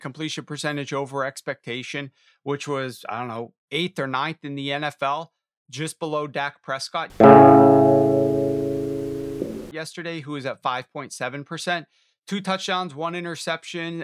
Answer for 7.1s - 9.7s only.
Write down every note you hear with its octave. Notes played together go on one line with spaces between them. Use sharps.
A2 C#3